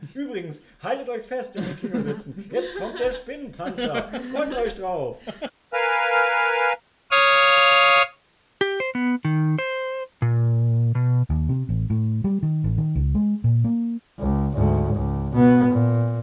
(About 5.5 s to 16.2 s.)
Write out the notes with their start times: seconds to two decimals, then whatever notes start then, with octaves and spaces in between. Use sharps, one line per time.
5.74 A#4 B4 F5 G#5 F6
7.11 C#5 F5 D#6
8.61 G4
8.80 C5
8.95 B3
9.25 D#3
9.59 C5
10.22 A#2
10.95 B2
11.30 D#2
11.49 C3
11.69 A1
11.90 A2
12.24 G3
12.43 D#3
12.64 A1
12.78 D#3
12.96 C#2
13.15 G#3
13.44 A#2
13.64 A#3
14.19 C#2
14.53 D2 G#2
14.95 C#2
15.33 B2 B3
15.69 A#2